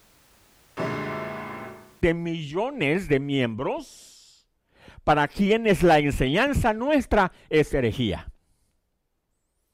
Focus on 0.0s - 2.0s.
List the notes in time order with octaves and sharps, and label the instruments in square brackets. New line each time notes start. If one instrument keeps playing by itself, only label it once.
[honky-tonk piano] A1 F#2 A#2 D3 G3 G#3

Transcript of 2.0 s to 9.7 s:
de millones de miembros, para quienes la enseñanza nuestra es herejía.